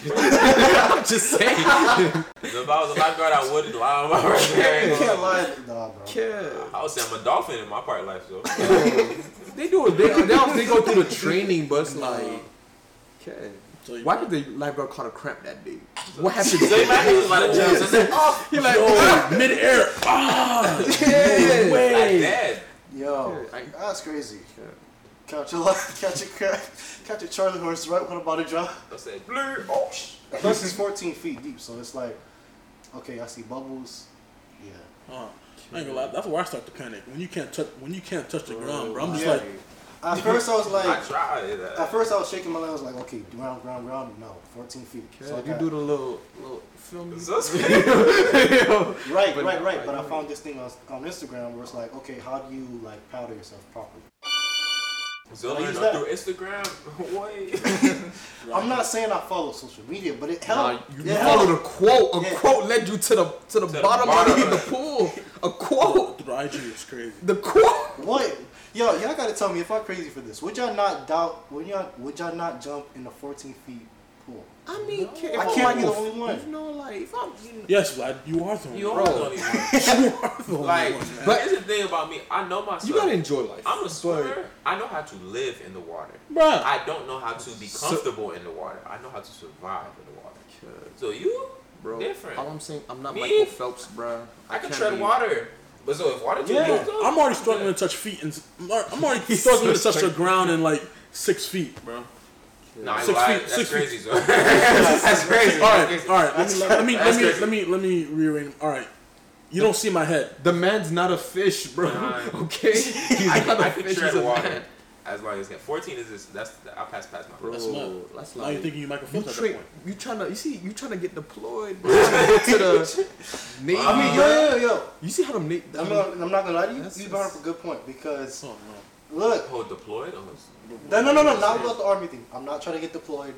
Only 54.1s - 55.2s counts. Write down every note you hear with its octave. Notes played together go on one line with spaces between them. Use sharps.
D6 F#6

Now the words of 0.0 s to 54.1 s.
I'm just saying. If I was a lifeguard, I wouldn't lie on my resume. You resume. can't lie. Nah, bro. Yeah. I would say I'm a dolphin in my part of life, so. They do it. They, they, they go through the training, but it's like, okay. So Why did the lifeguard caught a cramp that day? What happened? So imagine he was about to jump. So it's like, oh, You're like, Yo, mid air. Ah, yeah. way. like that. Yo, Yeah, I- that's crazy. Yeah. Catch a li- catch a cra- catch a Charlie horse right when I'm about to drop. I said, blue. Oh, sh- Plus, it's 14 feet deep, so it's like, okay, I see bubbles. Yeah. Uh, I ain't gonna lie. That's where I start to panic when you can't touch when you can't touch the ground, bro. I'm just Yeah. like, At first, I was like, I like, tried. at Uh, first I was shaking my leg. I was like, okay, ground, ground, ground. No, 14 feet. Yeah, So I you got- do the little, little film. so right, but- right, right. But I found this thing on, on Instagram where it's like, okay, how do you like powder yourself properly?